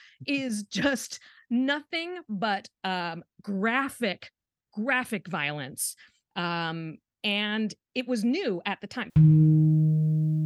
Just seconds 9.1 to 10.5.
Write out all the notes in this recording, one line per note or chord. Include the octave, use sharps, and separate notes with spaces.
D#3